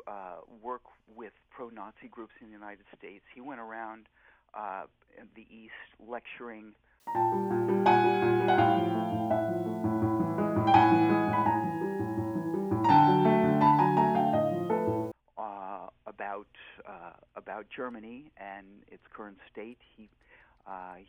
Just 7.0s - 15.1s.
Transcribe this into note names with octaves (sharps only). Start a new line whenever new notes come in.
A#5
A#2 G5 A5
G3
A#2
G3
A#2 F#5 G#5
G3
A#2
G3
F#5
A2 F5 G5
F3
A3
A2
A2 E5 F#5
F3
A3
A2
A2
E3
G#3
A2
G5
A2 F#5 G#5
E3
G#3
A2
B5
A2 G#5 A#5
E3
G3
A2
A2
E3
G3
A2
A#5
D3 G5 A5
F#3
A3
D3
D3 A5 B5
F#3 G#5 A#5
A3 G#5 A#5
D3 F5 G5
A2 D#5 F5
F3
A3 A4 B4
A2